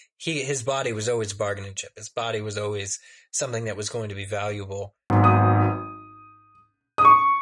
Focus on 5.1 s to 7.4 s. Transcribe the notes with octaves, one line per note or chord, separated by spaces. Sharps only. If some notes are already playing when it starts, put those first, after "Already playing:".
Already playing: G#1 G#2 F#3 B3
D#6
D#6
C#6